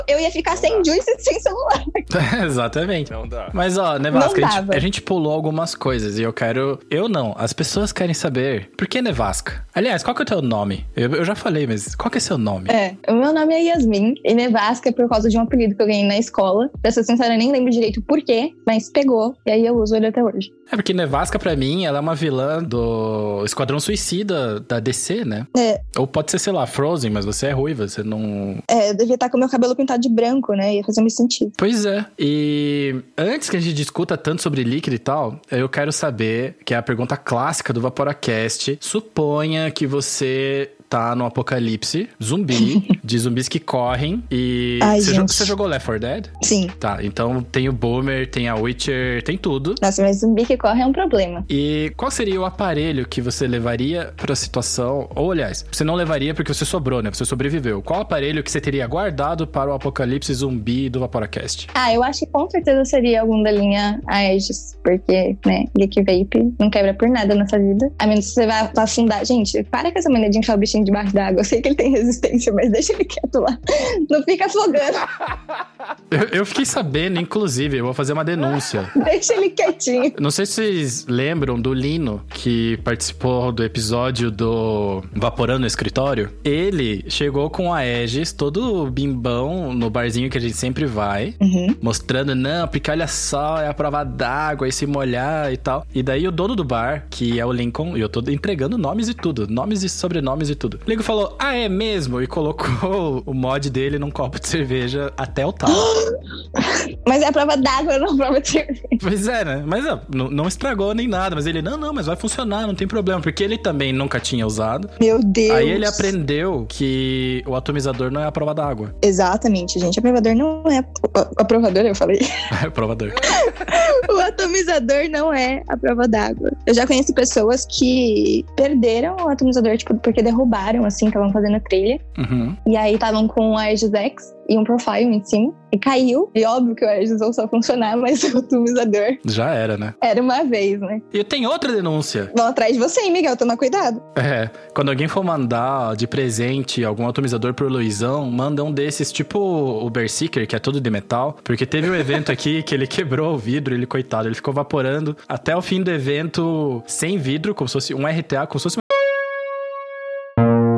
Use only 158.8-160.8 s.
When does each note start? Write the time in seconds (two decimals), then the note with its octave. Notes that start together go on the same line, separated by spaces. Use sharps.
158.90 C#5
160.38 A#2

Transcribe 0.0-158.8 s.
Eu ia ficar Não sem dá. juice e sem celular. Exatamente. Não dá. Mas ó, Nevasca, a gente, a gente pulou algumas coisas e eu quero. Eu não, as pessoas querem saber por que Nevasca. Aliás, qual que é o teu nome? Eu, eu já falei, mas qual que é seu nome? É, o meu nome é Yasmin e Nevasca é por causa de um apelido que eu ganhei na escola. Pra ser sincera, eu nem lembro direito por quê, mas pegou. E aí eu uso ele até hoje. É porque Nevasca, pra mim, ela é uma vilã do Esquadrão Suicida da DC, né? É. Ou pode ser, sei lá, Frozen, mas você é ruiva, você não. É, eu devia estar com meu cabelo pintado de branco, né? Ia fazer muito sentido. Pois é. E antes que a gente discuta tanto sobre líquido e tal, eu quero saber, que é a pergunta clássica do Vaporacast. Suponha que você tá no apocalipse zumbi, de zumbis que correm e. Ai, você, jo- gente. você jogou Left 4 Dead? Sim. Tá, então tem o Boomer, tem a Witcher, tem tudo. Nossa, mas zumbi que corre é um problema. E qual seria o aparelho que você levaria pra situação? Ou, aliás, você não levaria porque você sobrou, né? Você sobreviveu. Qual aparelho que você teria guardado para o apocalipse zumbi do Vaporacast? Ah, eu acho que com certeza seria algum da linha Aegis, porque, né, Geek Vape não quebra por nada nessa vida. A menos que você vá vá afundar. Gente, para com essa maneira de enfiar o bichinho debaixo d'água. Eu sei que ele tem resistência, mas deixa ele quieto lá. Não fica afogando. Eu, eu fiquei sabendo, inclusive, eu vou fazer uma denúncia. deixa ele quietinho. Não sei se vocês lembram do Lino, que participou do episódio do Vaporando no Escritório. Ele chegou com a Aegis, todo bimbão, no barzinho que a gente sempre vai. Uhum. Mostrando, não, porque olha só, é a prova d'água, e se molhar e tal. E daí o dono do bar, que é o Lincoln, e eu tô entregando nomes e tudo, nomes e sobrenomes e tudo. O Lincoln falou, ah, é mesmo? E colocou o mod dele num copo de cerveja até o tal. Mas é a prova d'água, não a prova de cerveja. pois é, né? Mas não, não estragou nem nada. Mas ele, não, não, mas vai funcionar, não tem problema. Porque ele também nunca tinha usado. Meu Deus. Aí ele aprendeu que o atomizador não é a prova d'água. Exatamente, gente. O aprovador não é. O aprovador, eu falei. É o provador. o atomizador não é a prova d'água. Eu já conheci pessoas que perderam o atomizador, tipo, porque derrubaram, assim, estavam fazendo trilha. Uhum. E aí estavam com o Aegis X e um profile em cima. E caiu. E óbvio que o não só funcionar, mas o atomizador Já era, né? era uma vez, né? E tem outra denúncia. Vão atrás de você, hein, Miguel? Toma cuidado. É, quando alguém for mandar de presente algum atomizador pro Luizão, manda um desses, tipo o Berserker, que é todo de metal. Porque teve um evento aqui que ele quebrou o vidro, ele, coitado, ele ficou vaporando até o fim do evento sem vidro, como se fosse um RTA, como se fosse